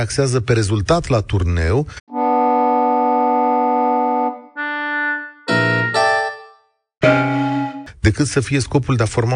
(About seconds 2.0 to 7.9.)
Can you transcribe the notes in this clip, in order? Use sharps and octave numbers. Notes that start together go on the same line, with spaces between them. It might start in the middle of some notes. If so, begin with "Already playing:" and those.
B3 D4
D4
A#1 E4 A#4 B4
A4 D5 E5 G5
C3 C#4 B4 D#5